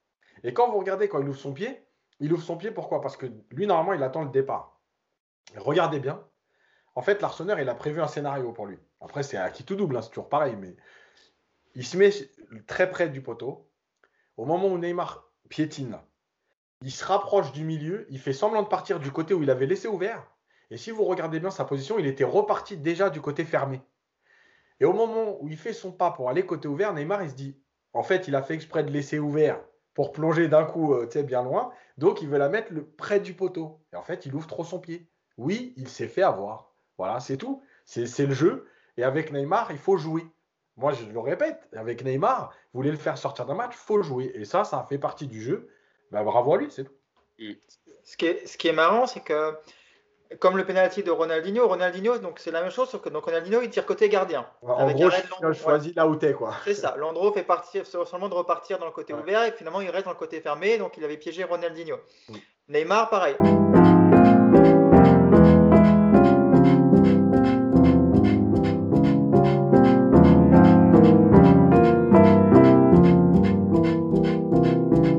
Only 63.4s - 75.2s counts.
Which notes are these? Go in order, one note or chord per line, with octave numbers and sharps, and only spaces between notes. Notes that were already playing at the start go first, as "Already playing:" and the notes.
Already playing: G2 E3 G#3 E4 G4
G#2 F3 G#3 C4
A#2 G#3 C4 F4
E3 G3 C#4 G4
F2 C3 G3 A#3
E2 E3 G#3
E3 G#3 E4
C3 G3 C#4 F4
C#3 F3 C4 G4
G2 E3 G3 C4
A#2 G3 C4 F4
E2 C3 F3 C4 F4
G#2 G3 C4 F4
G2 E3 G3 C4 G4
C#3 E3 G#3
C#3 G3 C#4 F4
A#2 G3 C4
E2 C#3 F3 G#3
G#2 F3 C4
G#2 E3 A#3
F2 C#3 G3
E3 A#3 F4
G2 E3 A#3 E4
C3 G3 A#3 E4
F2 C#3 F3 A#3 F4
G2 G3 A#3 F4
E3 A#3 E4
E3 G3 A#3
C3 E3 A#3 F4
C#3 E3 G3